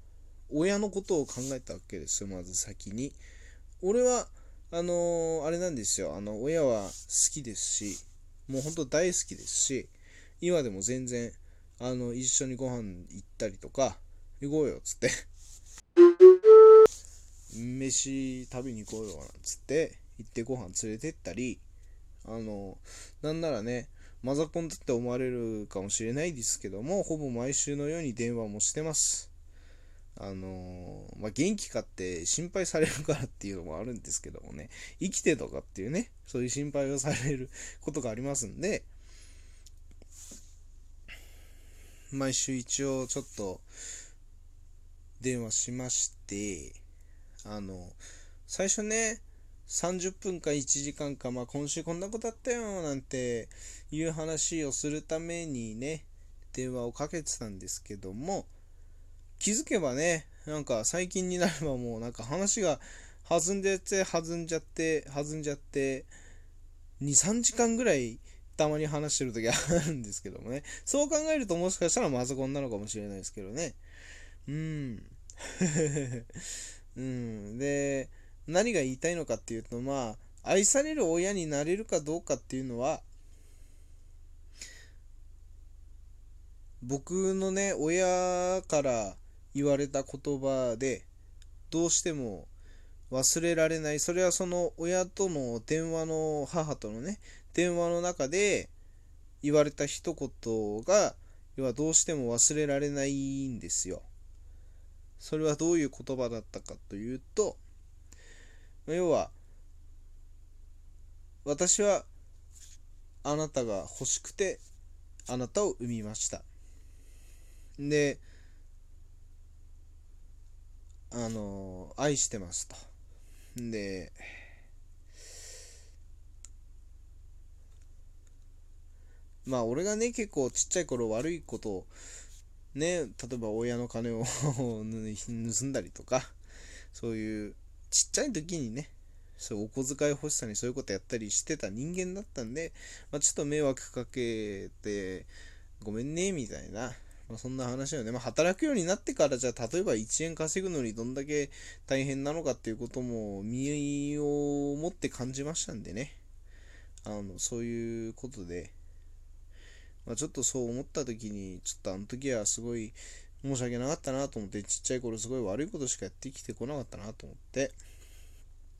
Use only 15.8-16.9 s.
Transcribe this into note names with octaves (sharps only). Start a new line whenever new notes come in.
F4
F#4
A4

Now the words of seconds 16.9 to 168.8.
飯食べに行こうよ、なんつって、行ってご飯連れてったり、あの、なんならね、マザコンだって思われるかもしれないですけども、ほぼ毎週のように電話もしてます。あのまあ、元気かって心配されるからっていうのもあるんですけどもね、生きてとかっていうね、そういう心配をされることがありますんで、毎週一応ちょっと電話しまして、あの、最初ね、30分か1時間か、まあ今週こんなことあったよなんて いう話をするためにね、電話をかけてたんですけども、気づけばね、なんか最近になればもうなんか話が弾んでて、弾んじゃって、弾んじゃって、2、3時間ぐらい たまに話してる時あるんですけどもね。そう考えるともしかしたらマザコンなのかもしれないですけどね。うん。うん。で、何が言いたいのかっていうと、まあ、愛される親になれるかどうかっていうのは、僕のね、親から言われた言葉で、どうしても忘れられない。それはその親との電話の、母とのね、電話の中で言われた一言が、要はどうしても忘れられないんですよ。それはどういう言葉だったかというと、要は、私はあなたが欲しくてあなたを産みました。で、あの、愛してますと。で、まあ俺がね、結構ちっちゃい頃悪いことを、ね、例えば親の金を盗んだりとか、そういうちっちゃい時にね、そうお小遣い欲しさにそういうことやったりしてた人間だったんで、まあ、ちょっと迷惑かけて、ごめんね、みたいな、まあ、そんな話をね、まあ、働くようになってから、じゃあ、例えば1円稼ぐのにどんだけ 大変なのかっていうことも身をもって感じましたんでね、あの、そういうことで、まあ、ちょっとそう思った時に、ちょっとあの時はすごい申し訳なかったなと思って、ちっちゃい頃すごい悪いことしかやってきてこなかったなと思って、